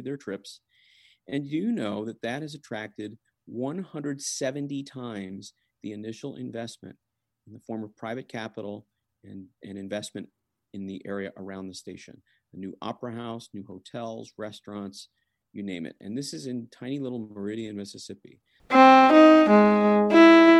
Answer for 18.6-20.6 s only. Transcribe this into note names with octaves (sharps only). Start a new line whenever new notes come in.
C4
D#4
G#3
E4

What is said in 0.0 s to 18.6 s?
their trips. And you know that that has attracted 170 times the initial investment in the form of private capital and, and investment in the area around the station. A new opera house, new hotels, restaurants, you name it. And this is in tiny little Meridian, Mississippi.